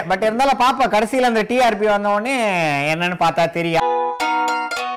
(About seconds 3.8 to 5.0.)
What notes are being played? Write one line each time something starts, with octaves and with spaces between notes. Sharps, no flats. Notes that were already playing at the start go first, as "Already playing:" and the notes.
Already playing: B3 F4 G#4 B4
B3 D#4 F#4 F5
F5
F5
B3 F#4 D#5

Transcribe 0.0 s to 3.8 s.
பட் இருந்தாலும் பாப்பா கடைசியில அந்த டிஆர்பி வந்த உடனே என்னன்னு பார்த்தா தெரியும்.